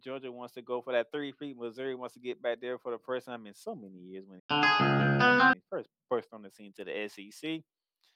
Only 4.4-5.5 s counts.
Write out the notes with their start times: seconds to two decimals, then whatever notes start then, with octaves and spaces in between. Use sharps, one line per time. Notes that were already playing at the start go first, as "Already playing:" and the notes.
4.51 D3
4.63 G#4
4.80 C#2
5.00 C#2
5.20 B3
5.40 C4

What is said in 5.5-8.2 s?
he first burst on the scene to the SEC.